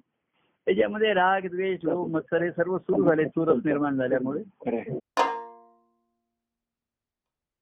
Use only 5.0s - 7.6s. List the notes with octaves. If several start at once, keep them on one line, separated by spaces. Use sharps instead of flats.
A#3 F4